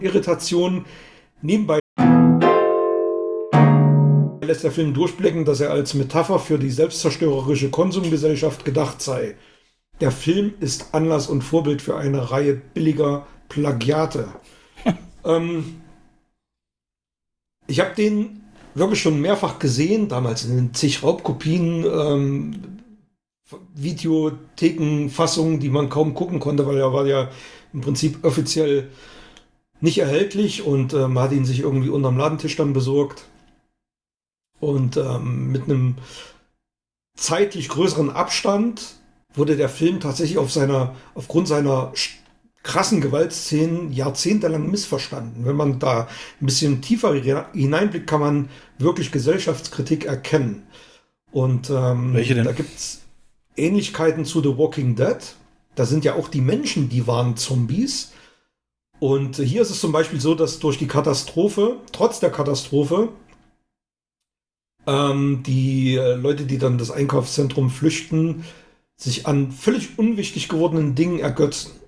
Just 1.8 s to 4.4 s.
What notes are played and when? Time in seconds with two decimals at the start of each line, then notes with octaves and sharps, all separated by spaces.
1.98 F2 B2 D3 E3
2.41 F4 G4 A4 C5 D#5 F5
3.53 D3 F#3 G#3 A#3 D#4